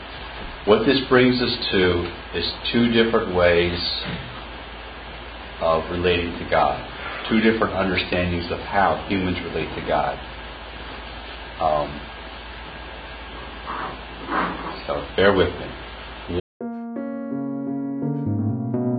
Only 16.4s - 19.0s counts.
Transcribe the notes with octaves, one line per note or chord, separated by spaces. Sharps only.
A#3
C#4
C#3
C#3
D3 A#3
G#2
A2
B2
B2 F#3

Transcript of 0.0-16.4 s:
What this brings us to is two different ways of relating to God, two different understandings of how humans relate to God. Um, so bear with me.